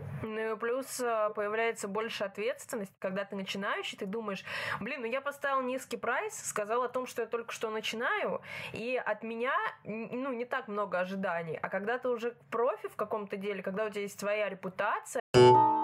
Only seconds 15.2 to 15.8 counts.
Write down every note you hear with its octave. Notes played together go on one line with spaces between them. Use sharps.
B2 A3
D#4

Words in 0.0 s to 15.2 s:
Ну и плюс а, появляется больше ответственность, когда ты начинающий, ты думаешь, блин, ну я поставил низкий прайс, сказал о том, что я только что начинаю, и от меня, ну, не так много ожиданий. А когда ты уже профи в каком-то деле, когда у тебя есть твоя репутация,